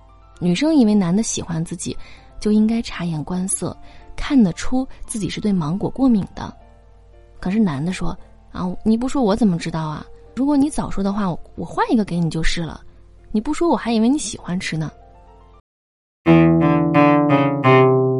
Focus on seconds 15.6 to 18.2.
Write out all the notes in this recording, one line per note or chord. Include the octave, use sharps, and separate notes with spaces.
E2 E3
D3
D3
C#3
C3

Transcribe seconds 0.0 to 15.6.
女生以为男的喜欢自己，就应该察言观色，看得出自己是对芒果过敏的，可是男的说啊，你不说我怎么知道啊？如果你早说的话，我我换一个给你就是了，你不说我还以为你喜欢吃呢。